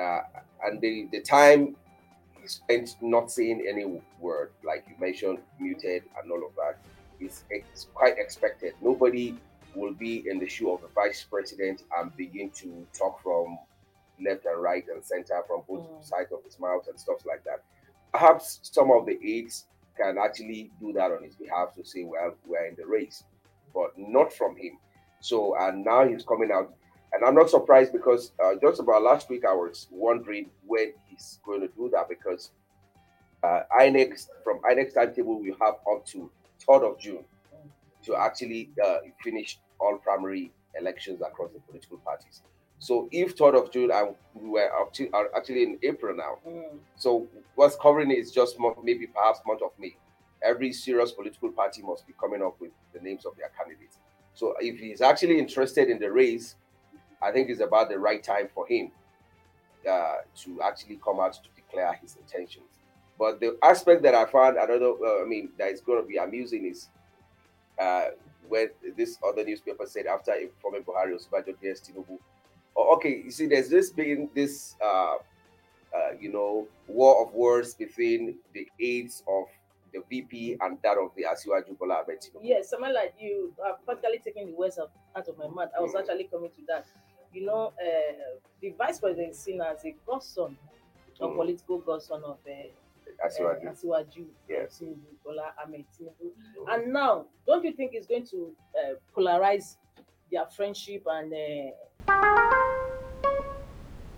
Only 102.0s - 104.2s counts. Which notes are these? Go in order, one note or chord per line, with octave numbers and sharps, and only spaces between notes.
G4
G#4
A#4
C5
C#5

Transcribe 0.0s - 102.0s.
And the, the time he spent not saying any word, like you mentioned, muted and all of that, is it's quite expected. Nobody will be in the shoe of the vice president and begin to talk from left and right and center from both Mm. sides of his mouth and stuff like that. Perhaps some of the aides can actually do that on his behalf to say, well, we're in the race, but not from him. So, and now he's coming out. And I'm not surprised because uh, just about last week I was wondering when he's going to do that because uh, INEC from INEC timetable we have up to 3rd of June to actually uh, finish all primary elections across the political parties. So if 3rd of June and we were are actually in April now, Mm, so what's covering is just month, maybe perhaps month of May, every serious political party must be coming up with the names of their candidates. So if he's actually interested in the race, I think it's about the right time for him uh, to actually come out to declare his intentions. But the aspect that I found another, uh, I mean, that is going to be amusing is uh, when this other newspaper said after informing Buhari Osinbajo DS Tinubu, okay, you see, there's this being this, uh, uh, you know, war of words between the aides of the VP and that of the Asiwaju Bola Ahmed Tinubu. Yes, something like you are practically taking the words out, of my mouth. I was Mm. actually coming to that. You know, uh, the vice president is seen as a godson, a Mm. political godson of uh, uh, Asiwaju. Asiwaju Yes. Bola Ahmed Tinubu. And now, don't you think it's going to uh, polarize their friendship and uh,